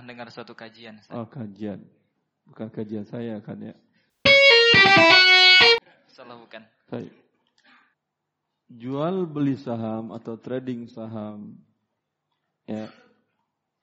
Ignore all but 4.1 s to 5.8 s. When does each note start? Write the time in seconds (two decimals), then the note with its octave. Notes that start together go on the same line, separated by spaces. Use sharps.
4.26 C#5
4.50 A#4
4.75 G4
4.86 G4
4.98 E4
5.11 F#4
5.61 A#4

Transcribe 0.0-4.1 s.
dengar suatu kajian. Ustaz. Oh, kajian. Bukan kajian saya kan ya.